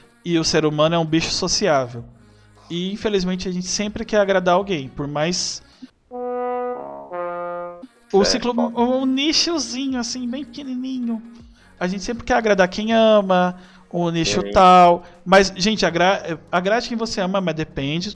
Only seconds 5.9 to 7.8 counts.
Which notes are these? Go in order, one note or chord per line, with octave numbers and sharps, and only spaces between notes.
B3
C#2
F3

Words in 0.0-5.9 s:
e o ser humano é um bicho sociável. E infelizmente a gente sempre quer agradar alguém, por mais